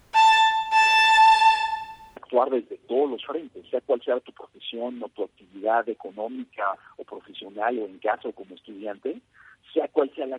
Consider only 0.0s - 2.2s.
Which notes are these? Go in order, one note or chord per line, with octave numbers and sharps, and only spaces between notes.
A5
A5